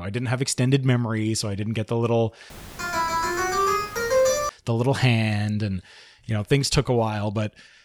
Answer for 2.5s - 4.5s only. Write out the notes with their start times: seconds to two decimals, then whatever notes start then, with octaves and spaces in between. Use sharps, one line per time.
2.79 F4
2.93 E4
3.08 E4
3.23 F4
3.37 F#4
3.52 G4
3.67 G#4
3.96 A#4
4.11 C5
4.25 D5